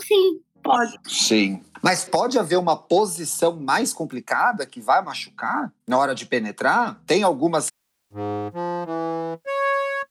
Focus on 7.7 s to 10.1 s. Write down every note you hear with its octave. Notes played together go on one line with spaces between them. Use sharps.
G#2
F3
E3
C#5